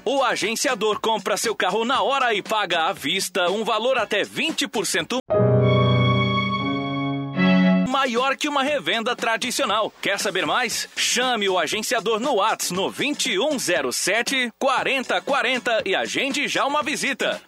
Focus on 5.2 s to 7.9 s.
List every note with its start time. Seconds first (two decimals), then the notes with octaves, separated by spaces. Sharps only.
5.30 F#2 B2 G3 G#4 D#5
5.66 C#6
6.58 C#3
7.37 F#3 C#4 E5